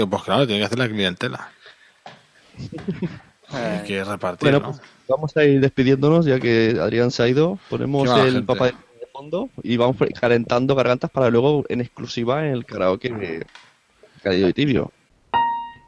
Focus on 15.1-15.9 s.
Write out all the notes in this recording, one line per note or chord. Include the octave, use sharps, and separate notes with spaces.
A#5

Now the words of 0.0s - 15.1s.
Y pues claro, tiene que hacer la clientela. Hay que repartir, Bueno, ¿no? pues vamos a ir despidiéndonos ya que Adrián se ha ido. Ponemos el gente. papá de fondo y vamos calentando gargantas para luego en exclusiva en el karaoke de Cálido y Tibio.